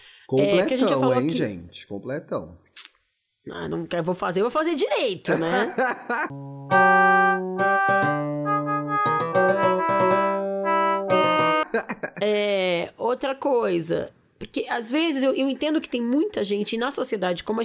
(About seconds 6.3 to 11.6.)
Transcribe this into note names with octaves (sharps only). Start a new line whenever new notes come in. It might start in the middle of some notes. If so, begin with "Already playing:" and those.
Already playing: C#3
F#3 G4
G3 G4
G3
D3
G#4
G#4
G#4
D#3
E3
F#3 G4
G3
E4
F#3
E4
G3
F#3
G3
E4
F#3 D#4
F3
E3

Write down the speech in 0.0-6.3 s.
Completão, É, que a gente já falou hein, aqui. gente? Completão. Ah, não quero, vou fazer, eu vou fazer direito, né?